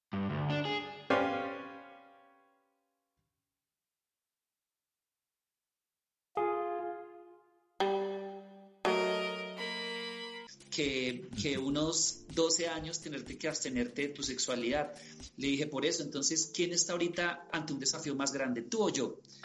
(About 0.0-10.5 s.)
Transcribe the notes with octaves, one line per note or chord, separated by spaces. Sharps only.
G2
D2
D4
G#4
C#4 G4 B4 C5 D5 F5
F4 G#4
G3
F#3 A3 A#4 D#5
A#3 B5